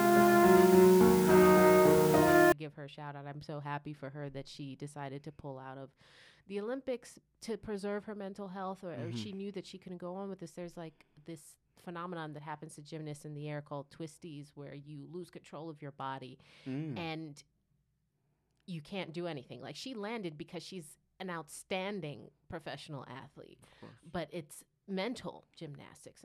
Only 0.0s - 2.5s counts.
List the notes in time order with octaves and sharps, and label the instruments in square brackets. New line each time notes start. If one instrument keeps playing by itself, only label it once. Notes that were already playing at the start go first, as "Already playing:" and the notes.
Already playing: [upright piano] C3 G#3 [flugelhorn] F4
[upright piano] G#3
F#3
F#3
D#2
[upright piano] F#3 [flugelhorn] D#4
[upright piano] F#3
D#3
[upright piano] D#4 [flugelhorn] F4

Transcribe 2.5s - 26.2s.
give her a shout out. I'm so happy for her that she decided to pull out of the Olympics to preserve her mental health or, or she mm-hmm. knew that she couldn't go on with this. There's like this phenomenon that happens to gymnasts in the air called twisties where you lose control of your body mm. and you can't do anything. Like she landed because she's an outstanding professional athlete, but it's mental gymnastics.